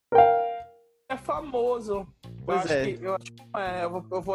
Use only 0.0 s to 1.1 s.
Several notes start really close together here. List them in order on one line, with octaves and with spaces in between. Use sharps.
A#4 G5 F5